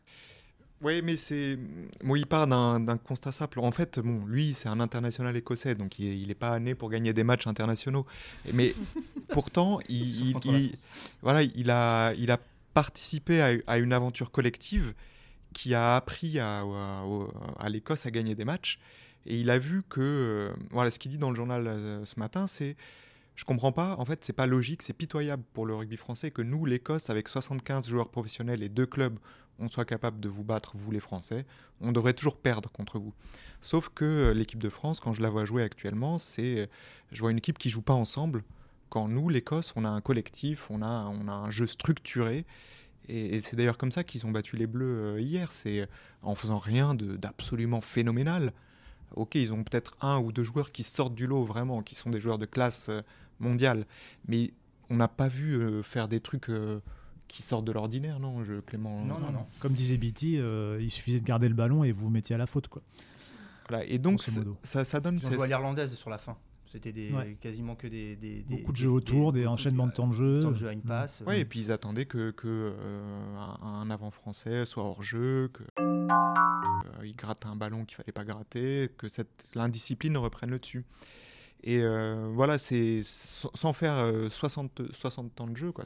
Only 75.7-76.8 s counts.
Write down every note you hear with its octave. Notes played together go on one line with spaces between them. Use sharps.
F3 D4 C5
F5 G5 G#5 C6 D6 F#6
B5 C#6 D6 E6 F#6
G2 A#5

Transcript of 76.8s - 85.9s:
qu'il gratte un ballon qu'il fallait pas gratter, que cette l'indiscipline reprenne le dessus. Et euh, voilà, c'est sans faire 60, 60 temps de jeu, quoi.